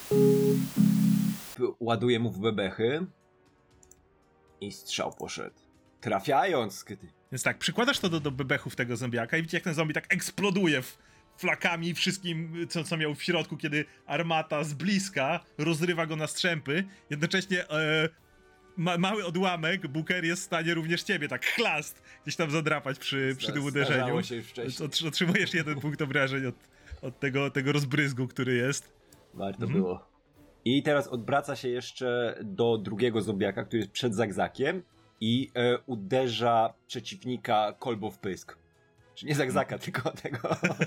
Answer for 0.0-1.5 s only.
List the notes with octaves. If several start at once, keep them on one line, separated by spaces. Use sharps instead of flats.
C#3 F3 G#3 C4 G#4
C#3 F3 G#3 C4